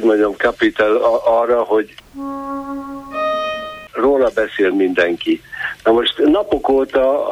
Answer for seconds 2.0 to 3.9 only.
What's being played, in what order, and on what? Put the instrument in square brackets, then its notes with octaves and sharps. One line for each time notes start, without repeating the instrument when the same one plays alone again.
[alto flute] C#4
[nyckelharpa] D#5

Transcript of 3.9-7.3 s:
róla beszél mindenki. Na most napok óta